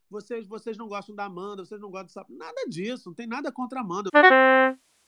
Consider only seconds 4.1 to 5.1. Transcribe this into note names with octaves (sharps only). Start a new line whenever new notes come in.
D4
F#4
C4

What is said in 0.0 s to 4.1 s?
vocês, vocês não gostam da Amanda, vocês não gostam dessa. Nada disso, não tem nada contra a Amanda.